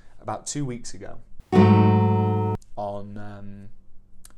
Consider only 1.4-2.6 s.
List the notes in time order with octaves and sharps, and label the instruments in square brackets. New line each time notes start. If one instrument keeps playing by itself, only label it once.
[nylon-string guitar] G#2 F#3 A3 D#4 F#4